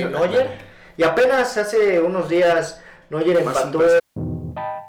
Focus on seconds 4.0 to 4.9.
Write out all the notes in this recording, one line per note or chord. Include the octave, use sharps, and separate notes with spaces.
E2 G#2 B2 D#3
D#5 G5 A5 B5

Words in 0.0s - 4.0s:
que Neuer. Y apenas hace unos días Neuer empató